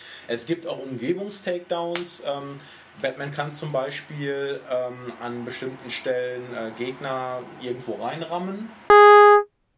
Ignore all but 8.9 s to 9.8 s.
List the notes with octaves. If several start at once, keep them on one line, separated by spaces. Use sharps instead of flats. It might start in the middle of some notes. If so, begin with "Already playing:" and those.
Already playing: G#4